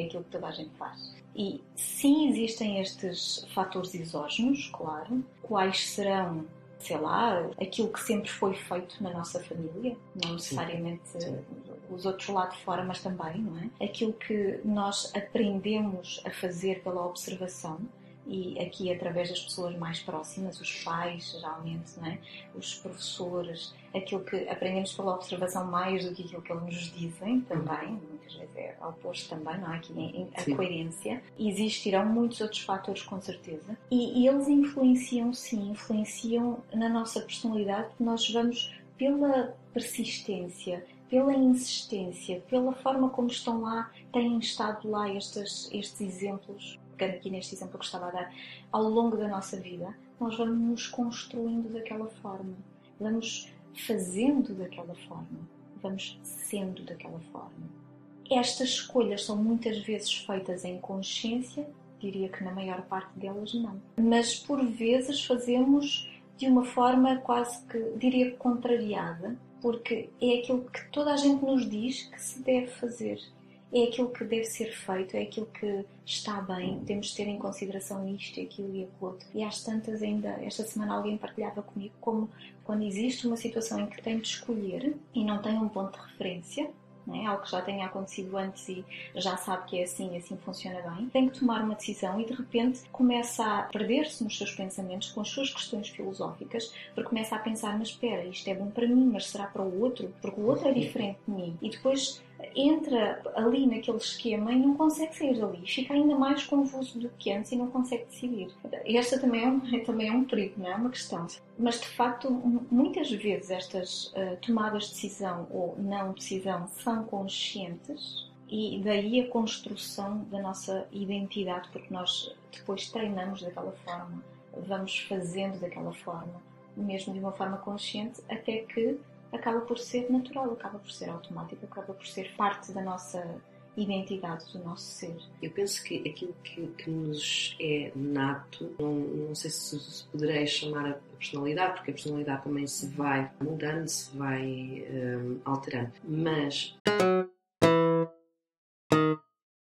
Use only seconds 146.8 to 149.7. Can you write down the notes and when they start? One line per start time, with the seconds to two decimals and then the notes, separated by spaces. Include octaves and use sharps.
146.87 G#3
147.00 F#3
147.63 E3
148.92 D#3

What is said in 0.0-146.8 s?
aquilo que a gente faz. E sim, existem estes fatores exógenos, claro. Quais serão, sei lá, aquilo que sempre foi feito na nossa família, não necessariamente sim. os outros lá de fora, mas também, não é? Aquilo que nós aprendemos a fazer pela observação e aqui através das pessoas mais próximas, os pais, geralmente, é? os professores, aquilo que aprendemos pela observação mais do que aquilo que eles nos dizem também, muitas vezes é oposto também, não é? Aqui a sim. coerência. Existirão muitos outros fatores, com certeza, e, e eles influenciam, sim, influenciam na nossa personalidade, nós vamos pela persistência, pela insistência, pela forma como estão lá, têm estado lá estes, estes exemplos pegando aqui neste exemplo que estava a dar, ao longo da nossa vida, nós vamos nos construindo daquela forma, vamos fazendo daquela forma, vamos sendo daquela forma. Estas escolhas são muitas vezes feitas em consciência, diria que na maior parte delas não. Mas por vezes fazemos de uma forma quase que, diria, contrariada, porque é aquilo que toda a gente nos diz que se deve fazer é aquilo que deve ser feito, é aquilo que está bem, temos de ter em consideração isto, aquilo e aquilo outro. E às tantas ainda, esta semana alguém partilhava comigo como quando existe uma situação em que tem de escolher e não tem um ponto de referência, é? algo que já tenha acontecido antes e já sabe que é assim e assim funciona bem, tem que tomar uma decisão e de repente começa a perder-se nos seus pensamentos com as suas questões filosóficas, porque começa a pensar, mas espera, isto é bom para mim, mas será para o outro? Porque o outro é diferente de mim. E depois entra ali naquele esquema e não consegue sair dali, fica ainda mais confuso do que antes e não consegue decidir. Esta também é um, também é um perigo, não é uma questão. Mas de facto, muitas vezes estas uh, tomadas de decisão ou não decisão são conscientes e daí a construção da nossa identidade, porque nós depois treinamos daquela forma, vamos fazendo daquela forma, mesmo de uma forma consciente, até que acaba por ser natural, acaba por ser automático, acaba por ser parte da nossa identidade, do nosso ser. Eu penso que aquilo que, que nos é nato, não, não sei se, se poderei chamar a personalidade, porque a personalidade também se vai mudando, se vai um, alterando, mas